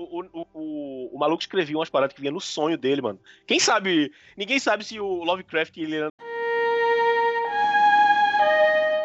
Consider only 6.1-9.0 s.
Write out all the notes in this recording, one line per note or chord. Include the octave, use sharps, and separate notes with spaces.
A#4
G#5
D#5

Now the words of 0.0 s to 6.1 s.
o, o, o, o maluco escrevia umas paradas que vinha no sonho dele, mano. Quem sabe, ninguém sabe se o Lovecraft, ele era,